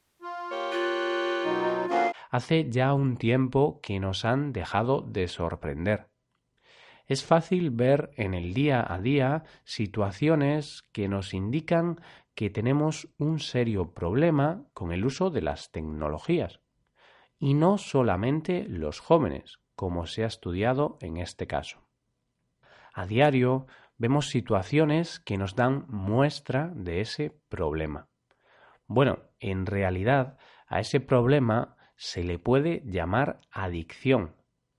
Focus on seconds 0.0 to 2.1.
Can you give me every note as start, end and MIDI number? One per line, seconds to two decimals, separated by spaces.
0.22 0.72 65
0.51 1.77 58
0.51 1.77 67
0.51 1.77 73
0.72 2.05 65
0.72 1.44 90
1.45 1.86 47
1.45 1.86 54
1.45 1.86 63
1.90 2.09 38
1.90 2.09 53
1.90 2.07 58
1.90 2.07 61
1.90 2.07 66
1.90 2.09 77